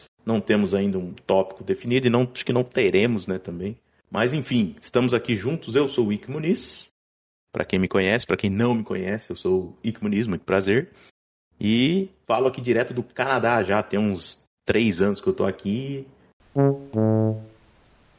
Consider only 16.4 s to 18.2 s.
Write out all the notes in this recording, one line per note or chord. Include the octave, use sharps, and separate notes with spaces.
C#3
A2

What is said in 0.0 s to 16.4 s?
Não temos ainda um tópico definido e não, acho que não teremos, né, também. Mas enfim, estamos aqui juntos. Eu sou o Ike Muniz. Para quem me conhece, para quem não me conhece, eu sou o Ike Muniz, muito prazer. E falo aqui direto do Canadá já, tem uns três anos que eu tô aqui.